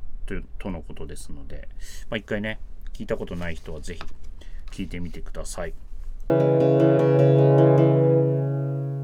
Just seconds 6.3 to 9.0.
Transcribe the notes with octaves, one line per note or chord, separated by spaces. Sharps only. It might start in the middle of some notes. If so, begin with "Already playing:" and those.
Already playing: C#3 E3
G#3
C#3
E3
C#3
C#3
G#3
E3
E3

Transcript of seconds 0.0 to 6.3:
とのことですので、まあ、一回ね、聞いたことない人はぜひ聞いてみてください。